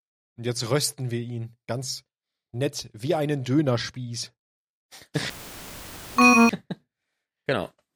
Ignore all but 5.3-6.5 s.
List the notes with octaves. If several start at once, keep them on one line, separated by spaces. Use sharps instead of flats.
B3 C#6 D#7
A#3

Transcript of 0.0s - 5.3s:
Und jetzt rösten wir ihn. Ganz nett, wie einen Dönerspieß.